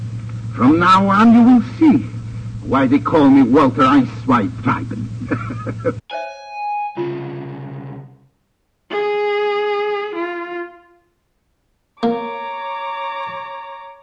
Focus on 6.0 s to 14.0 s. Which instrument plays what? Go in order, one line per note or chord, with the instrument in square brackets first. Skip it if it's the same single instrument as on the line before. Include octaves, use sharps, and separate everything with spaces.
[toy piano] C5 C#5 E5 [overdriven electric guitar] G#5
[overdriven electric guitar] C2 C#3 [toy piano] F4 C6
[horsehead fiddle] G#4
F4
[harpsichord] A#3 [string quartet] C#5 A#5 D6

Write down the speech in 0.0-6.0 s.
From now on, you will see why they call me Walter Einsweit Treiben.